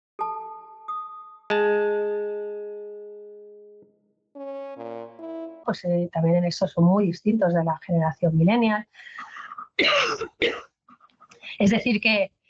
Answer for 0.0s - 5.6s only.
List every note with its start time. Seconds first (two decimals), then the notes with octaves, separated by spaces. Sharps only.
0.19 A4 A5
0.88 D#6
1.50 G#3 A5
4.35 C#4
4.77 A#2
5.19 E4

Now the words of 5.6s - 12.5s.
Pues también en eso son muy distintos de la generación millennial. Es decir, que,